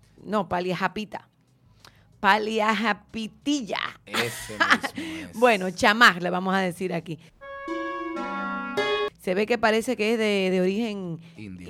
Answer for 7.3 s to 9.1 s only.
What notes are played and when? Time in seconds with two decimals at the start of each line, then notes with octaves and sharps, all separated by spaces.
7.42 C#5
7.68 E4 F4 C#5
8.16 G3 B3 C#4
8.77 G#4 D5 C#6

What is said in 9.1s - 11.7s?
Se ve que parece que es de, de origen Indio.